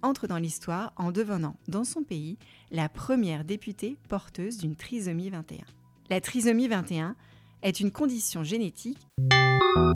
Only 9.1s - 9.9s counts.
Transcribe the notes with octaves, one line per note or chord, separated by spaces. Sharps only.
C3
G4 A6 C7
F#4 D#6
E2